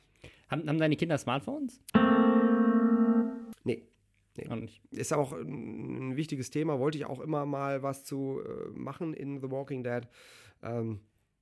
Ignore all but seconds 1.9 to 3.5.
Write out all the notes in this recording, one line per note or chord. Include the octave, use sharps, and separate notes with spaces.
A3 A#3 C4